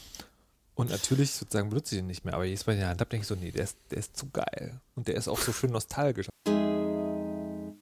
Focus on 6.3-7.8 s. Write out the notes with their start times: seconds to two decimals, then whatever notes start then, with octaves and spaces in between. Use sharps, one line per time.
6.46 F2 G#3 D#4 G#4 E5